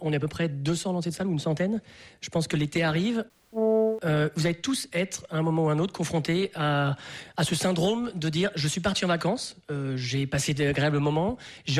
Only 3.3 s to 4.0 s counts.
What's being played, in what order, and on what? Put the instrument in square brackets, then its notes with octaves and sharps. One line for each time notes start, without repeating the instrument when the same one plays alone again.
[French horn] A3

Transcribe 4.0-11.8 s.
Euh, vous allez tous être, à un moment ou à un autre, confrontés à, ce syndrome de dire je suis parti en vacances, euh, j'ai passé d'agréables moments, j'ai